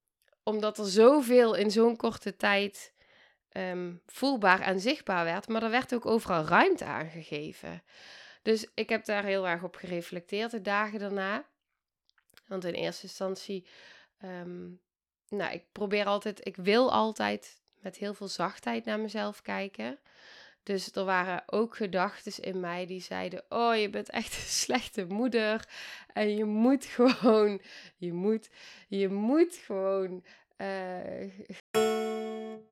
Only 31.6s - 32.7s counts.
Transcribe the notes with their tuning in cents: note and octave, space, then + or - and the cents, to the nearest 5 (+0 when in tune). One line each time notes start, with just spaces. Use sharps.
A3 +0 F#4 -25 A4 +0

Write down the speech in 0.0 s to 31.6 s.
omdat er zoveel in zo'n korte tijd um, voelbaar en zichtbaar werd, maar er werd ook overal ruimte aangegeven. Dus ik heb daar heel erg op gereflecteerd de dagen daarna. Want in eerste instantie, um, nou, ik probeer altijd, ik wil altijd met heel veel zachtheid naar mezelf kijken. Dus er waren ook gedachten in mij die zeiden: Oh, je bent echt een slechte moeder. En je moet gewoon, je moet, je moet gewoon uh,